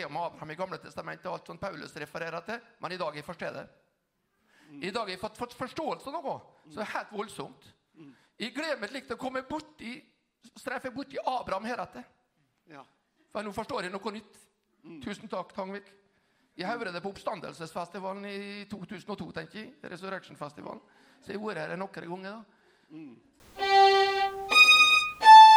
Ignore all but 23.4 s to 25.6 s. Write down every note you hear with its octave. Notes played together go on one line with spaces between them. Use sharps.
G4
D#6
A5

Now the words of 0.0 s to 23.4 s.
om Abraham i Gamle testamentet, alt som Paulus refererer til, men i dag jeg forstått det. I dag har jeg fått, fått forståelse av noe som er helt voldsomt. Jeg gleder meg til å komme borti, bort borti Abraham heretter. Ja. For nå forstår jeg noe nytt. Tusen takk, Tangvik. Jeg hører det på Oppstandelsesfestivalen i 2002, tenker jeg. Resurrection-festivalen. Så jeg har vært her noen ganger. da.